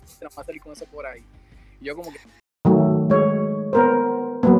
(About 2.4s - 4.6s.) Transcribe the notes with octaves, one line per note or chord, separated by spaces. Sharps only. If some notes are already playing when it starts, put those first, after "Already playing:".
D#3 F#3 A3
G#3 C#5
B3 A#4 C5
F#3 A#3 B3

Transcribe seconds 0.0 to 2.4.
no voy a salir con eso por ahí. Y yo como que